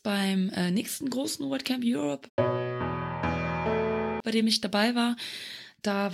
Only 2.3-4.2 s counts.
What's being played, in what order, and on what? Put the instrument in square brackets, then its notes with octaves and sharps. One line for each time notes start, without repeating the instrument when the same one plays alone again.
[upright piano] B2 C#5
E2
E2
A3